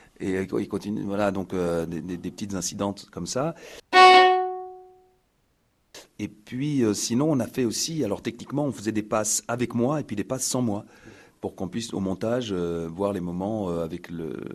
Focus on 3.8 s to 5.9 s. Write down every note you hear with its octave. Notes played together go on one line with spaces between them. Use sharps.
F#4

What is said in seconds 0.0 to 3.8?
Et euh, il continue, voilà, donc euh, des, petites incidentes comme ça.